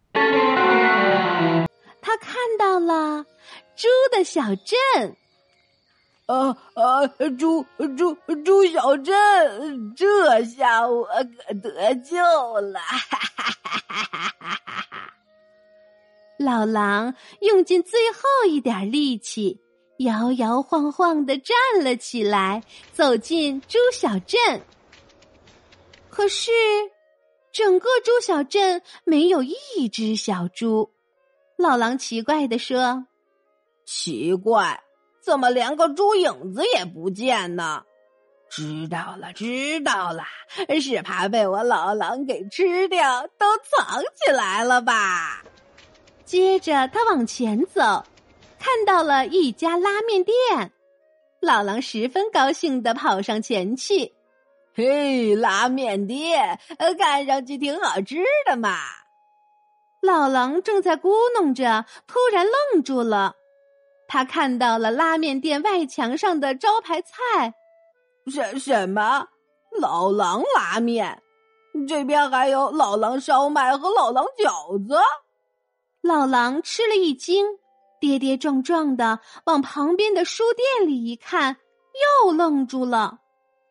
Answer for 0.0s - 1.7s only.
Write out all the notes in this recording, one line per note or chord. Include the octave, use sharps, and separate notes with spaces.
C#4 A4
C#4
C4
C4 F#4
A3
A#3
A3
G3
F#3
F3
E3